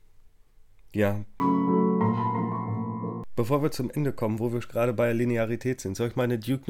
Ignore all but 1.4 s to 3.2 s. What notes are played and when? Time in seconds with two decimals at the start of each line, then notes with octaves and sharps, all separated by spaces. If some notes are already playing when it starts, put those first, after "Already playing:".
Already playing: C#3 F#3 A3 B5 C#6
1.67 F#3 A3
2.01 A#2 A#5 C6
2.17 A5 B5
2.35 F3 A#3 A#5 C6
2.52 B5 C#6
2.68 A#2
3.02 F3 A#3